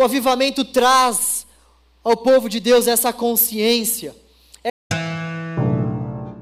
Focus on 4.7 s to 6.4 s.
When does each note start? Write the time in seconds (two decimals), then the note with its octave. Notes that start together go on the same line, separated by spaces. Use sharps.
4.91 E3
5.57 F1 A#1 F#2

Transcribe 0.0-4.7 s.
avivamento traz ao povo de Deus essa consciência. É